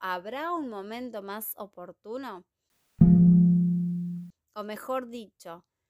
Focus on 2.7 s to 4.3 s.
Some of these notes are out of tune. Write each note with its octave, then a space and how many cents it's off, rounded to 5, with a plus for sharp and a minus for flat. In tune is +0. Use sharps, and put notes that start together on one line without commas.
F3 +0 G#3 +0